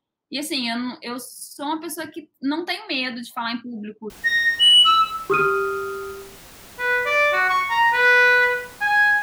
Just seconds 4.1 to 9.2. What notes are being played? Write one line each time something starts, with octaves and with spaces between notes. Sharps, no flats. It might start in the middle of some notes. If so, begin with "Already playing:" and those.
A#6
F#7
E6
G4 D#6 F6 D#7
B4
D5
F#4
C#6
A#5
B4
G#5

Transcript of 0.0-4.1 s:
e assim, eu, eu sou uma pessoa que não tem medo de falar em público,